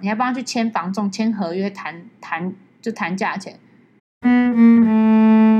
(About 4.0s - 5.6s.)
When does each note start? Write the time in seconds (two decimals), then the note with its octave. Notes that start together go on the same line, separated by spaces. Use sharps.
4.23 B3
4.55 A#3
4.86 A3